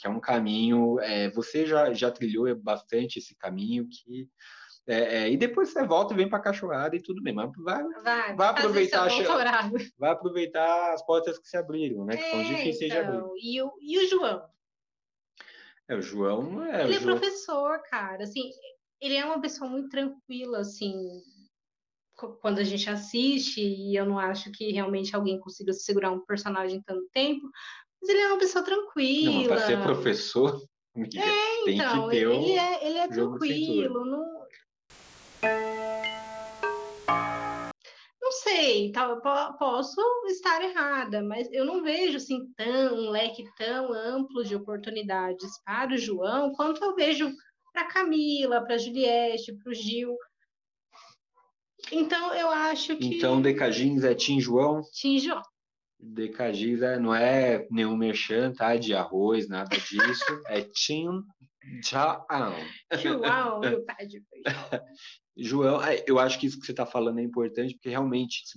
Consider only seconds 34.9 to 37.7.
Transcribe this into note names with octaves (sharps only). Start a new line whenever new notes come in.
A3 E5 A6 D#7
C7 F#7
G#4 A#5 G6
A#1 F5 G#5 C6 D6 C#7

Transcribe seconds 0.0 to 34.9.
que é um caminho, é, você já, já trilhou bastante esse caminho que é, é, e depois você volta e vem para a cachoeirada e tudo bem, mas vai, vai, vai aproveitar vai aproveitar as portas que se abriram, né? Que são é, difíceis então, de abrir. E o, e o João? É, o João é. Ele é João... professor, cara. Assim, ele é uma pessoa muito tranquila, assim. Quando a gente assiste, e eu não acho que realmente alguém consiga segurar um personagem tanto tempo, mas ele é uma pessoa tranquila. Para ser professor, é, tem então, que ter ele, é, ele é tranquilo, não,